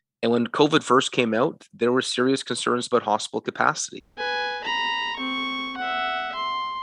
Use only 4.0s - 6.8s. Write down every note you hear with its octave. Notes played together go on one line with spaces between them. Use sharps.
B4 G#5
A#5 B5
C4 C#6
E5 F#5
C6